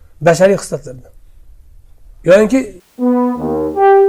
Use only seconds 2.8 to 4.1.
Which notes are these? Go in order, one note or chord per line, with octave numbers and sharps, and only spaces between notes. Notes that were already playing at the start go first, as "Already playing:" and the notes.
B3
D#2
G4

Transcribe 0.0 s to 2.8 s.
bashariy hislatlardan. Yoinki